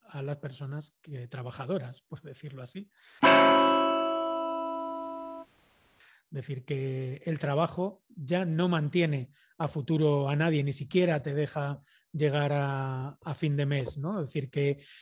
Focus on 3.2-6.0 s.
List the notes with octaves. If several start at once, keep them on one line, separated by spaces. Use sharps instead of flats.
C#4 E4 F#4 C5 C#5 E5